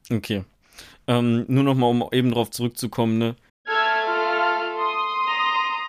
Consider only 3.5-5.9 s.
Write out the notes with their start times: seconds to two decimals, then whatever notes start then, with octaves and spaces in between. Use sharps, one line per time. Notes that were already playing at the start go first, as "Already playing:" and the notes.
3.69 A3 A4 E6 F6 G#6
4.06 F4 F6
4.77 C6 D#6
5.28 A#5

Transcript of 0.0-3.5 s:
Okay. Ähm, nur noch mal, um eben drauf zurückzukommen, ne?